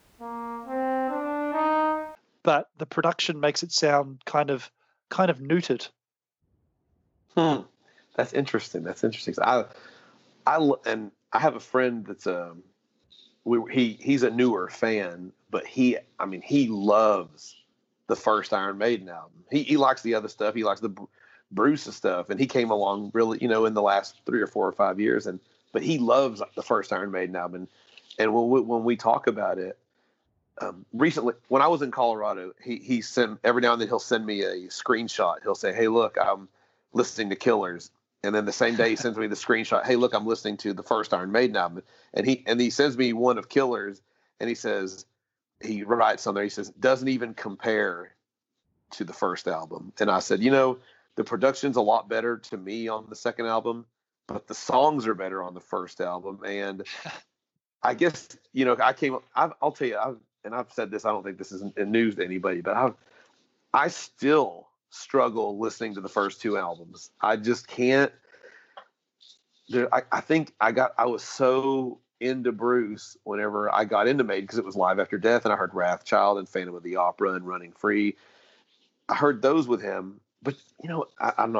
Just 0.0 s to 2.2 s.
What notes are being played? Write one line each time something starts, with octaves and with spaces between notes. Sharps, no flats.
A#3
C4
D4
D#4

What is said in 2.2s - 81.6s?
but the production makes it sound kind of kind of neutered. Hmm. That's interesting. That's interesting. I, I, and I have a friend that's um, we he he's a newer fan, but he, I mean, he loves the first Iron Maiden album. He he likes the other stuff. He likes the Bruce's stuff, and he came along really, you know, in the last three or four or five years, and but he loves the first Iron Maiden album. And when we, when we talk about it, um, recently when I was in Colorado, he he sent every now and then he'll send me a screenshot. He'll say, "Hey, look, I'm listening to Killers," and then the same day he sends me the screenshot. Hey, look, I'm listening to the first Iron Maiden album, and he and he sends me one of Killers, and he says he writes on there. He says doesn't even compare to the first album, and I said, you know, the production's a lot better to me on the second album, but the songs are better on the first album, and I guess you know I came. I've, I'll tell you, I've, and I've said this. I don't think this is news to anybody, but I've I still struggle listening to the first two albums. I just can't. There, I, I think I got. I was so into Bruce whenever I got into Maiden because it was Live After Death, and I heard Wrathchild and Phantom of the Opera and Running Free. I heard those with him, but you know, I, I don't know.